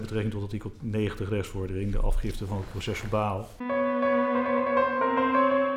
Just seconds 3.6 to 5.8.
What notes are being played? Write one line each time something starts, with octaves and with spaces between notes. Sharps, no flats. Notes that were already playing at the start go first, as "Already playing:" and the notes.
Already playing: B3
C#5
C#5
C5
C#5
C5
C#5
C5
C4 A#4
C5
C#5
C#5